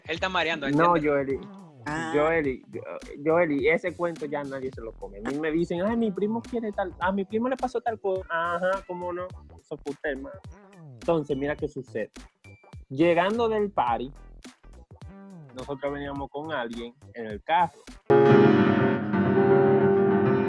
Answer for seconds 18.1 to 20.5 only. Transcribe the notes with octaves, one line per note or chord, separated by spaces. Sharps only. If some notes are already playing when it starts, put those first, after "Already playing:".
Already playing: A#2 C#3 G#4
A#2
G#2 C3
G#2
G2
G#2
G#2 C3
G#2
G2 A#2
G#2 C3
A#2 C#3 G4
A#2 C#3
G#2
G2 A#2 G4
G2 A#2
G#2
G2 A#2
C3